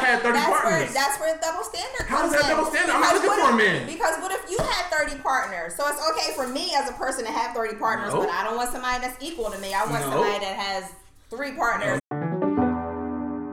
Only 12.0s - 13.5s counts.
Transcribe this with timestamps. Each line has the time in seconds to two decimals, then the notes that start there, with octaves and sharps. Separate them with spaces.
12.11 D3
12.21 E3
12.31 F#3
12.42 G3 D4
12.57 E2 B3